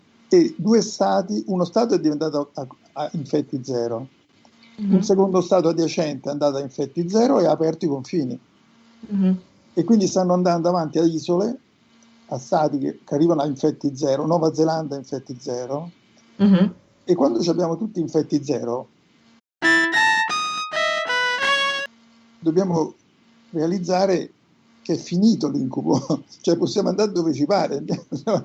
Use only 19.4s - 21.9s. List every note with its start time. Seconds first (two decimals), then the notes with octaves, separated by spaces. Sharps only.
19.62 E4 A6
19.93 A5 A#6
20.30 D#6
20.72 D#5 E5
21.07 B4
21.40 C#5 C#6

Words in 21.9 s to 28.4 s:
dobbiamo realizzare che è finito l'incubo, cioè possiamo andare dove ci pare.